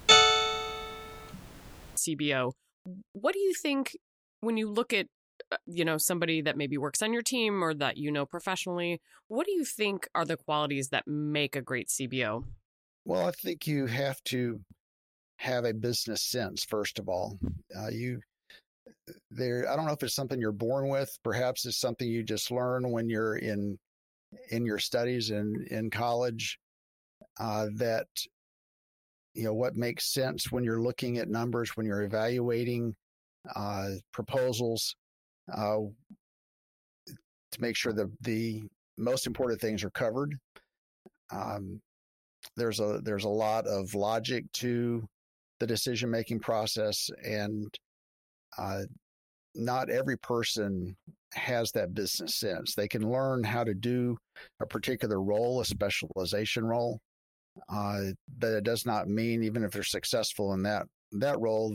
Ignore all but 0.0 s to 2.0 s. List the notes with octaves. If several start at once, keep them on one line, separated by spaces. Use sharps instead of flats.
A4 D#5 F#5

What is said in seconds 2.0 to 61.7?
CBO. What do you think when you look at you know, somebody that maybe works on your team or that you know professionally, what do you think are the qualities that make a great CBO? Well, I think you have to have a business sense first of all. Uh, you there, I don't know if it's something you're born with. Perhaps it's something you just learn when you're in in your studies and in college. Uh, that you know what makes sense when you're looking at numbers, when you're evaluating uh, proposals uh, to make sure that the most important things are covered. Um, there's a there's a lot of logic to the decision making process, and uh, not every person has that business sense. They can learn how to do a particular role, a specialization role, uh, but it does not mean even if they're successful in that that role